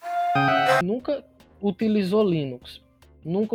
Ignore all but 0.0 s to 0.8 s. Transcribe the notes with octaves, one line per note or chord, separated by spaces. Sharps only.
F5
C#3 G5 D#6
E5 F#5
C5